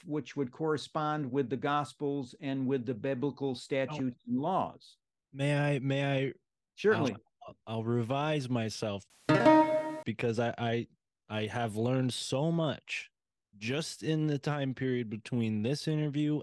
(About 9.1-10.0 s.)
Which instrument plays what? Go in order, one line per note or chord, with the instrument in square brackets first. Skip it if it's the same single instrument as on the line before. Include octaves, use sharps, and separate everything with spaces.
[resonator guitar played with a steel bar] D#3
G3
A#3
D#4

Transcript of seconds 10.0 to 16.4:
because I, I I have learned so much just in the time period between this interview